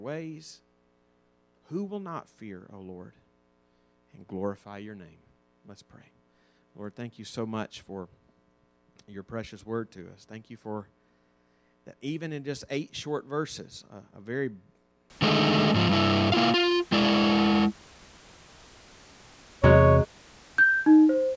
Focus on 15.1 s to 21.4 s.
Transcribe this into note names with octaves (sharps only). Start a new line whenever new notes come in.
D3 D#3 G#3 A3 D#4
G#2 F3
G2 E4
A#3 E4 F4 F5
F4
G#3 E4 D5
E2 C3 F#3 G#3 C#4 C#5
G6
D#4
C5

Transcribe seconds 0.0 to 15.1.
ways. Who will not fear, O Lord, and glorify your name? Let's pray. Lord, thank you so much for your precious word to us. Thank you for that even in just eight short verses, a, a very